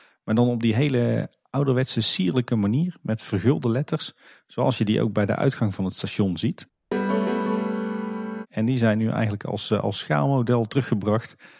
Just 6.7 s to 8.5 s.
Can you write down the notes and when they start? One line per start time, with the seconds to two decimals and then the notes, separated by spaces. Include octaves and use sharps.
6.91 G3 B3
7.09 A3 C#4
7.27 G3 B3
7.46 A3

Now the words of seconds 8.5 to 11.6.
En die zijn nu eigenlijk als, als schaalmodel teruggebracht